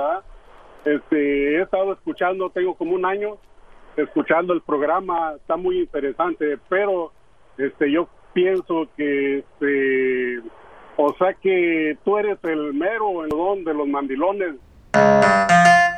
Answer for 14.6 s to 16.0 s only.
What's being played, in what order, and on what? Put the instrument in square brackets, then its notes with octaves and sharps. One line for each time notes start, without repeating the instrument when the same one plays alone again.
[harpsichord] C#2
G2
F3
F4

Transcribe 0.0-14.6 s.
¿verdad? Este, he estado escuchando, tengo como un año escuchando el programa, está muy interesante, pero este, yo pienso que, este, o sea que tú eres el mero el don de los mandilones,